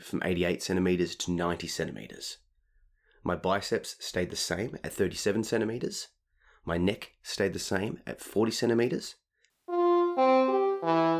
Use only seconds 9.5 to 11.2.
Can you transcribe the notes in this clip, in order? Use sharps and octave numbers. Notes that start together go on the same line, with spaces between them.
F4
C4
G4
E3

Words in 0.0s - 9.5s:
from 88 centimeters to 90 centimeters. My biceps stayed the same at 37 centimeters. My neck stayed the same at 40 centimeters.